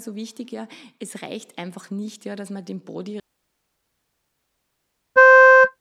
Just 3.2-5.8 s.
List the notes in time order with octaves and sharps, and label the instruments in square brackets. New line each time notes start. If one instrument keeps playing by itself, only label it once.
[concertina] C5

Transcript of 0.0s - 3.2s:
so wichtig, ja, es reicht einfach nicht, ja, dass man den Body